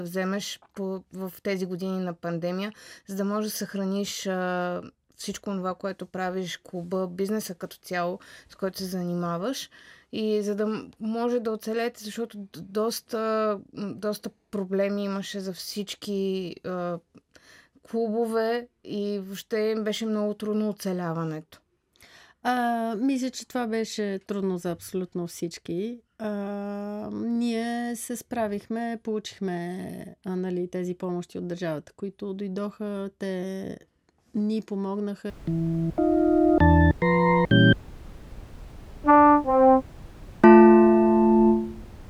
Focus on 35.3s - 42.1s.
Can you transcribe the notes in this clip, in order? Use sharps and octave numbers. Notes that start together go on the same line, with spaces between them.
E3
D#4 F4
E2 E3 D4 A5
F3 B4 A#5 C6
A#2 E3 G3 C#4 G6
D4
C4
A3 F4 A5